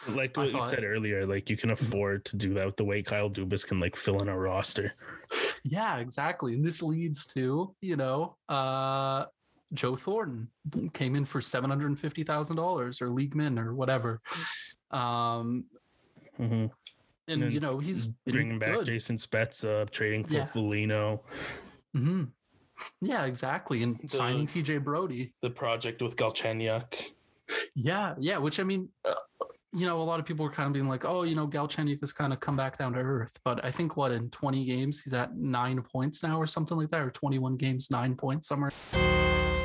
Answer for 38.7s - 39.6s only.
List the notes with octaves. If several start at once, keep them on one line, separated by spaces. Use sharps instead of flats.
A#1 D#2 D#3 F#3 F#4 C5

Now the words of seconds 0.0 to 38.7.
Like what thought, you said earlier, like you can afford to do that with the way Kyle Dubas can like fill in a roster. Yeah, exactly. And this leads to, you know, uh Joe Thornton came in for seven hundred and fifty thousand dollars or league min or whatever. Um, Mhm. And, And you know he's been Bringing back good. Jason Spezza, trading for Yeah. Foligno, hmm Yeah, exactly. And The- signing TJ Brodie. the project with Galchenyuk. Yeah, yeah. Which I mean, uh, you know, a lot of people were kind of being like, "Oh, you know, Galchenyuk has kind of come back down to earth." But I think what in 20 games he's at nine points now, or something like that, or 21 games, nine points, somewhere